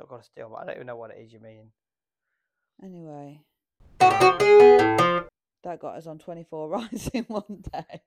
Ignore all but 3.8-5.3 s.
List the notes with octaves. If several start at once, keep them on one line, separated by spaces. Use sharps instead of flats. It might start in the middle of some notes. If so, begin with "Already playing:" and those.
A2 F#4
G4
F3 F#4
G#3 G#4
B3
A2
F3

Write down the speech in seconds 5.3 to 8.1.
that got us on 24 rides in one day.